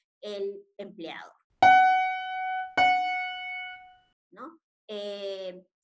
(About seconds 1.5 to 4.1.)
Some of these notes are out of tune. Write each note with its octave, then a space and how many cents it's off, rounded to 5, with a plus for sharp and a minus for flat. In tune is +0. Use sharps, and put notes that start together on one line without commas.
F#5 +15
F#5 -15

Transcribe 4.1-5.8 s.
¿no? Eh,